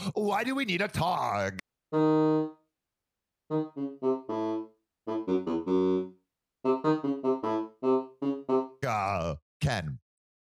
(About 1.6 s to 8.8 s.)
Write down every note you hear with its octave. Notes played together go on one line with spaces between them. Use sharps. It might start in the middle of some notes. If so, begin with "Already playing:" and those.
D#3
D#3
C#3
C3
A2
A2
F#2
E2
F#2
C3
D#3
C#3
C3
A2
C3
C#3
C3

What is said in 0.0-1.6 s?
why do we need a talk?